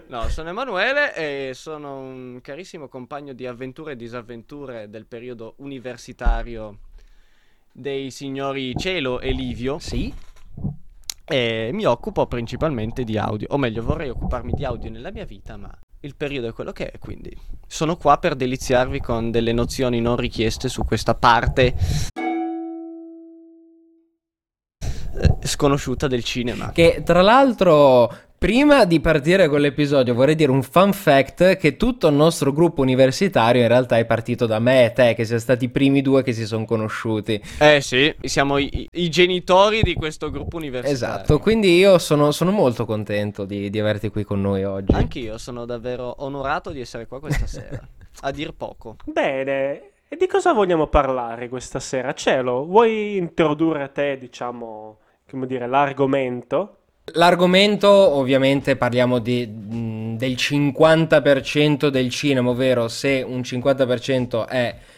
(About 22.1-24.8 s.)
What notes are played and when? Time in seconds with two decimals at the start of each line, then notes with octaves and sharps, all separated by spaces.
22.16 E4 F#5